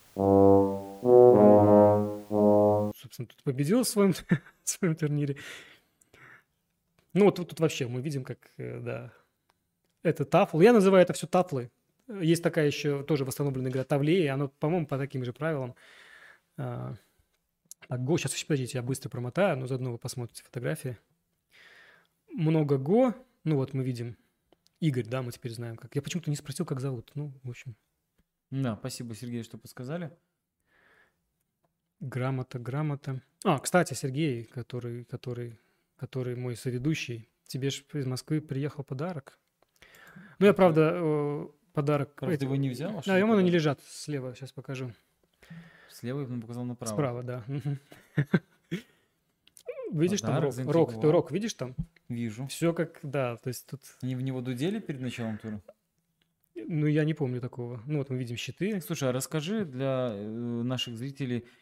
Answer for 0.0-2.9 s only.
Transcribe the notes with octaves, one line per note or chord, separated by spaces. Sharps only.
G2
B2
G#2
G#2
G#2